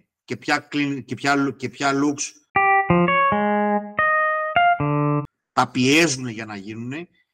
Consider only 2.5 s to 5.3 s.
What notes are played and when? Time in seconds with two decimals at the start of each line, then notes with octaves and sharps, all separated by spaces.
2.56 G4
2.90 F3
3.08 C#5
3.32 G#3
3.99 D#5
4.56 F5
4.80 D3